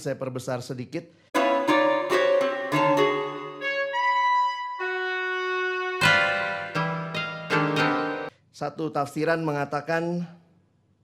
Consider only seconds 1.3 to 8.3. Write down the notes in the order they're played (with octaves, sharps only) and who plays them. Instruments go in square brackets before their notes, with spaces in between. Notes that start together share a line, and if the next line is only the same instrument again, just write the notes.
[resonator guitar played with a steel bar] B3 C#4 E4 F4 B4 C#5
D#4 F4 C#5 D5
G3 F#4 G4 C5 C#5
C4
D3 D#3 C#5 A5
F#4 G#4
[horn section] C#5
B5
[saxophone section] F#4
[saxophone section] G3 [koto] F4 B4 C5
[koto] E3 G3 E4
D#5 F5
D#3 G#3 A#3 D4 G4 A4
B3 C4 D4 G4 A#4 D#5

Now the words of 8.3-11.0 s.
Satu tafsiran mengatakan